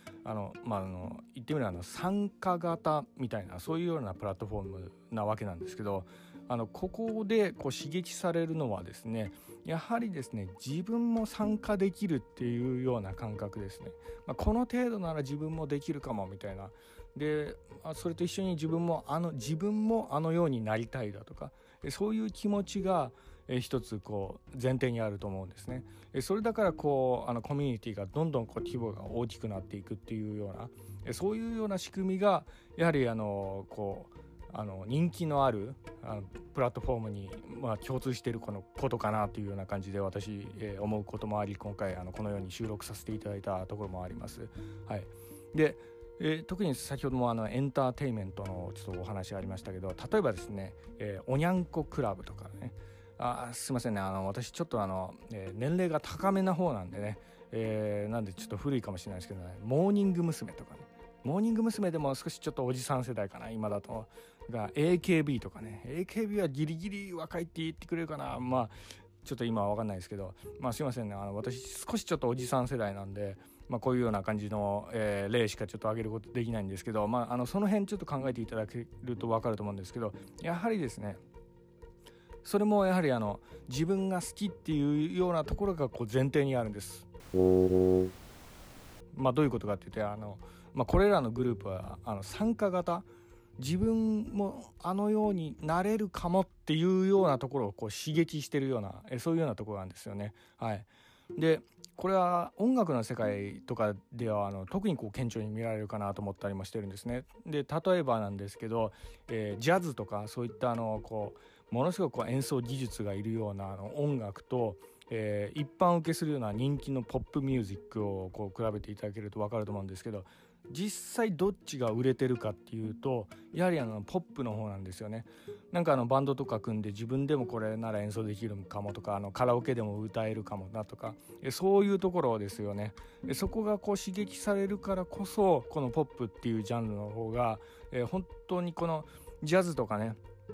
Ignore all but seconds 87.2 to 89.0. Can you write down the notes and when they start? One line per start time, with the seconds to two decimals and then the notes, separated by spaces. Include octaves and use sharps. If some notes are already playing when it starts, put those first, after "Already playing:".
87.34 F#2
87.70 F#2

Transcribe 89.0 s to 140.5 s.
まあ、どういうことかって言ってあの、まあ、これらのグループはあの参加型自分もあのようになれるかもっていうようなところをこう刺激してるようなえそういうようなところなんですよね。はい、でこれは音楽の世界とかではあの特にこう顕著に見られるかなと思ったりもしてるんですね。で例えばなんですけど、えー、ジャズとかそういったあのこうものすごくこう演奏技術がいるようなあの音楽と、えー、一般受けするような人気のポップミュージックをこう比べていただけると分かると思うんですけど実際どっちが売れてるかっていうとやはりあのポップの方なんですよね。なんかあのバンドとか組んで自分でもこれなら演奏できるかもとかあのカラオケでも歌えるかもなとかそういうところですよね。そこがこう刺激されるからこそこのポップっていうジャンルの方が、えー、本当にこのジャズとかね